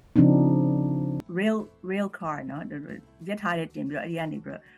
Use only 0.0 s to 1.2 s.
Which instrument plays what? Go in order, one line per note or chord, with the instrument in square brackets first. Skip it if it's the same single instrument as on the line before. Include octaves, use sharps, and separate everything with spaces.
[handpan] C#3 F3 C4 D4 D#4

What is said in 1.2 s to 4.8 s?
rail rail car เนาะ ရက်ထားတဲ့တင်ပြီးတော့အဲ့ဒီကနေပြီးတော့